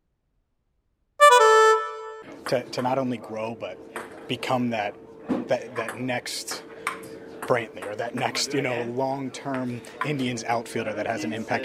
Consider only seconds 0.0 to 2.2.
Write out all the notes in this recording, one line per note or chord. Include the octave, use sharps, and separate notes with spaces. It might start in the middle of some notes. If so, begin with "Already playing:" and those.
D5
B4
A4